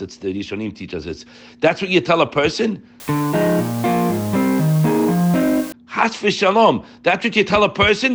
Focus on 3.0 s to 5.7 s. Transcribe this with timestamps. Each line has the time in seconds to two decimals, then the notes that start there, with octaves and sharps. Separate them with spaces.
3.09 D3
3.34 F3 G#3 D#4
3.58 A#2
3.84 F3 A#3 F4
4.09 G#2
4.33 G3 C4
4.59 D#3
4.84 A#3 D#4 G#4
5.08 F3
5.34 C4 D#4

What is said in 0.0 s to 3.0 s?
It's the Rishonim teach us. It's that's what you tell a person.